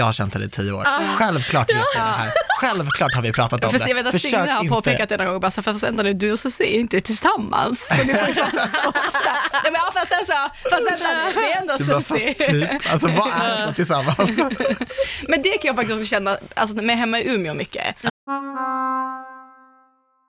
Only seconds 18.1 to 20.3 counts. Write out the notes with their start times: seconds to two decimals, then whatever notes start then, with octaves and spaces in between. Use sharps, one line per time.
18.28 C#4
18.55 C4